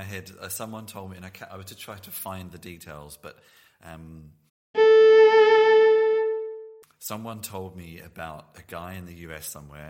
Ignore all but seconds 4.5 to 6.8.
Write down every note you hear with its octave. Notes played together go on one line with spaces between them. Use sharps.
A4